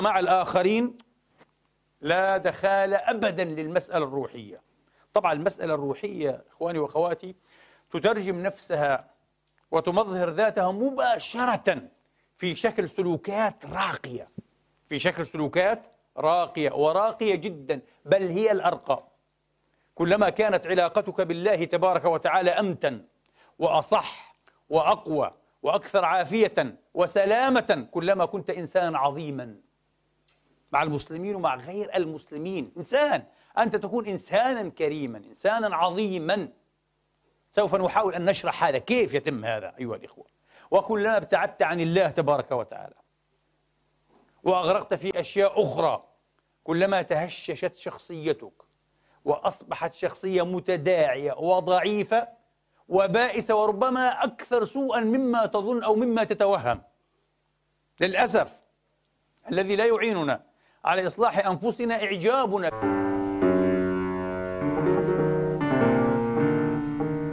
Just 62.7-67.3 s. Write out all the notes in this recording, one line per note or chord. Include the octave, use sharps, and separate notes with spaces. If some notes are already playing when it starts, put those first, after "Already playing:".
Already playing: A2 A3
G2 G3
F#2 F#3
D3
D#3
F#3
D#3
F#3
D#3
D3 D4
C3 C4
A#2 A#3
D#3
D3
D#3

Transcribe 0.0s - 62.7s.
مع الآخرين؟ لا دخال أبدا للمسألة الروحية. طبعا المسألة الروحية إخواني وأخواتي تترجم نفسها وتمظهر ذاتها مباشرة. في شكل سلوكات راقية. في شكل سلوكات راقية وراقية جدا بل هي الأرقى كلما كانت علاقتك بالله تبارك وتعالى أمتن وأصح وأقوى وأكثر عافية وسلامة كلما كنت إنسانا عظيما. مع المسلمين ومع غير المسلمين. إنسان أنت تكون إنسانا كريما إنسانا عظيما. سوف نحاول أن نشرح هذا. كيف يتم هذا أيها الإخوة؟ وكلما ابتعدت عن الله تبارك وتعالى. وأغرقت في أشياء أخرى. كلما تهششت شخصيتك وأصبحت شخصية متداعية وضعيفة وبائسة وربما أكثر سوءا مما تظن أو مما تتوهم. للأسف الذي لا يعيننا على إصلاح أنفسنا إعجابنا